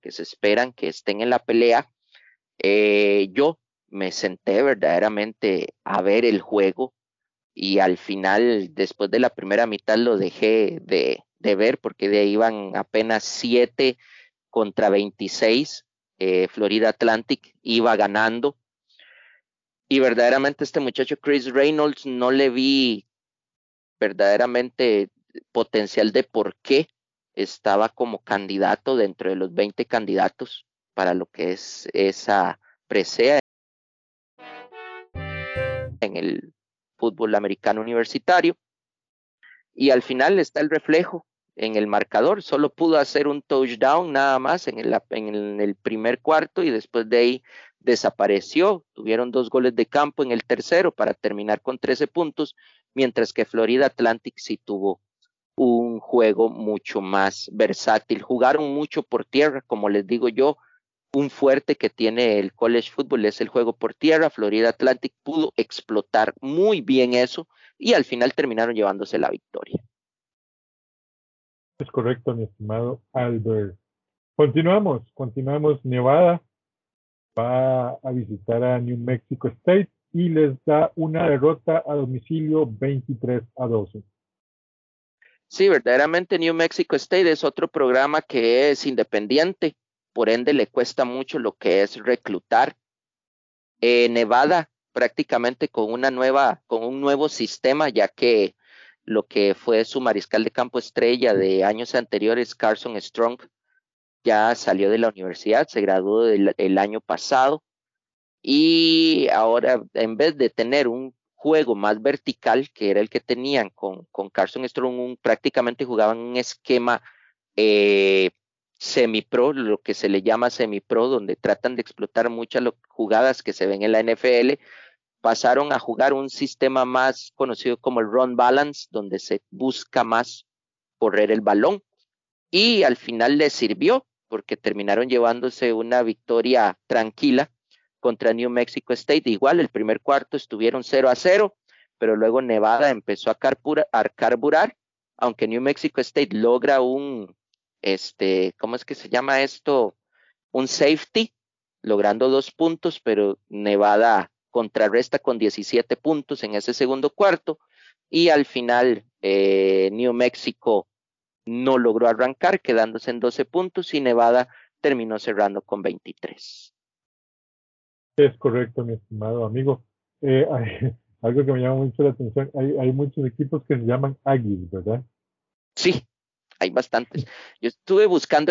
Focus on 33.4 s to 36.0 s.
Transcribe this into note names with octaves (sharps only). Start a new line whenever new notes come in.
G2 D#3 B3
F#4 A4
F2 D#3 C4 G4 D5
F2 A#2 C#3 C5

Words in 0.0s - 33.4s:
que se esperan que estén en la pelea. Eh, yo me senté verdaderamente a ver el juego y al final, después de la primera mitad, lo dejé de, ver porque de ahí iban apenas 7 contra 26. Eh, Florida Atlantic iba ganando. Y verdaderamente este muchacho Chris Reynolds no le vi verdaderamente potencial de por qué estaba como candidato dentro de los 20 candidatos para lo que es esa presea